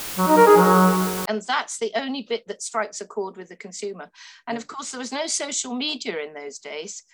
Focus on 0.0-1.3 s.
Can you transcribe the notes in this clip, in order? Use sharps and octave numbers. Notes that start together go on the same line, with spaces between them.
F#3
D#4
A#4
G#4
F#3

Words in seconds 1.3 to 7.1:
And that's the only bit that strikes a chord with the consumer. And of course, there was no social media in those days.